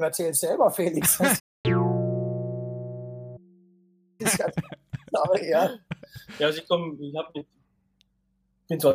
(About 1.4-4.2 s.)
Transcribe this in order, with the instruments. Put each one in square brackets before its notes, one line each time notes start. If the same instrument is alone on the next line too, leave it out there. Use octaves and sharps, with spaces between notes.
[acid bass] B2 [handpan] F#3 F4 A4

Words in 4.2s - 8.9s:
ist ja, aber, ja. ja, also ich, komm, ich hab, bin zwar